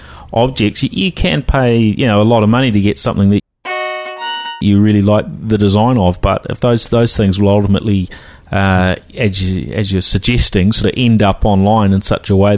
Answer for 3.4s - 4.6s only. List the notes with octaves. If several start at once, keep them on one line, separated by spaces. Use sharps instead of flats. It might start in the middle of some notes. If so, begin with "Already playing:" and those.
F#4 D#5
A#5 F#6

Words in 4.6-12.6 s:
you really like the design of. But if those those things will ultimately, uh, as you, as you're suggesting, sort of end up online in such a way